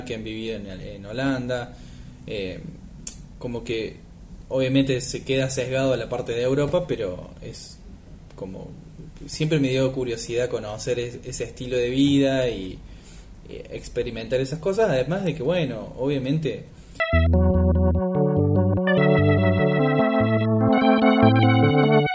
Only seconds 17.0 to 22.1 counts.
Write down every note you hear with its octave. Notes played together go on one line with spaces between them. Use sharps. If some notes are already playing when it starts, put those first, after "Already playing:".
Already playing: E5
E2
F#3
E2
F#3
F#3
D3
G2
F#3
F#3
D5
D3 E5
G2
F#3
D3
C4
A3
A2
A3
C4
F#5
A3 G5
C4 F#5
A2 G5
G5
C4 F#5
D3
A3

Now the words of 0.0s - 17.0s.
que han vivido en, en Holanda. como que obviamente se queda sesgado a la parte de Europa, pero es como siempre me dio curiosidad conocer ese estilo de vida y, experimentar esas cosas, además de que bueno, obviamente